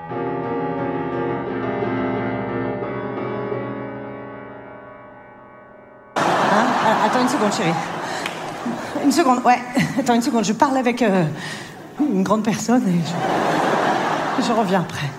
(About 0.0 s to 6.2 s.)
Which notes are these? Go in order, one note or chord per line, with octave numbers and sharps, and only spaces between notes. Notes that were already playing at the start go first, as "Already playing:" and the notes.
Already playing: E2
C3 F3 A#3 C#4
E2
C3 F3 A#3 C#4
E2
C3 F3 A#3 C#4
E2
C3 F3 A#3 C#4
C2
A#2 F3 G#3 C4
C2
A#2 F3 G#3 C4
C2
A#2 F3 G#3 C4
C2
A#2 F3 G#3 C4
C2
B2 G#3 C#4 E4
C2
B2 G#3 C#4 E4
C2
B2 G#3 C#4 E4